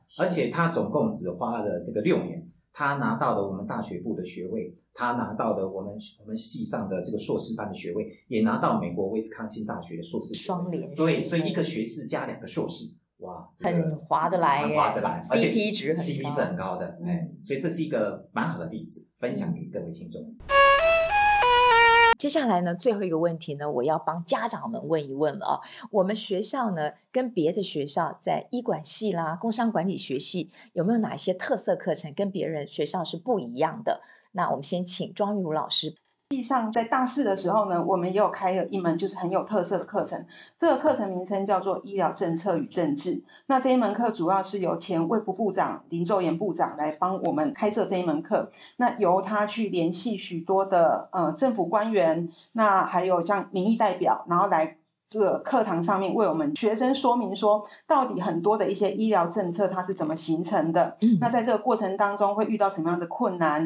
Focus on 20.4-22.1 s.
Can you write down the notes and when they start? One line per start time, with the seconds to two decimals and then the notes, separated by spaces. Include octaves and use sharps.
20.51 C#5
20.81 E5
21.12 G#5
21.42 B4
21.71 A#4